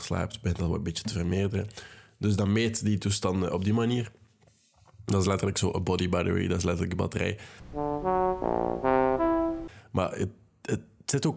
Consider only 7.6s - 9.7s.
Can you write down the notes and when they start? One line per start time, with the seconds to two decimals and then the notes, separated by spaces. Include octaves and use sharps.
7.74 D3
8.02 F#3
8.41 A#1
8.83 C3
9.18 E4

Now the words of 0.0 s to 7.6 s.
slaapt, begint dat een beetje te vermeerderen. Dus dan meet die toestanden op die manier. Dat is letterlijk zo een body battery, dat is letterlijk een batterij.